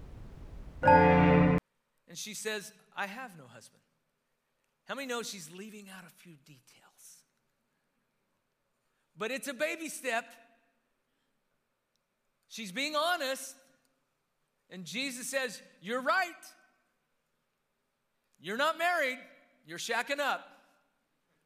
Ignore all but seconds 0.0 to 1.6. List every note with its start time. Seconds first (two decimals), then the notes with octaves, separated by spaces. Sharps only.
0.83 F2 D3 C5 D5 A5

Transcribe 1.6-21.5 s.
And she says, I have no husband. How many know she's leaving out a few details? But it's a baby step. She's being honest. And Jesus says, You're right. You're not married, you're shacking up.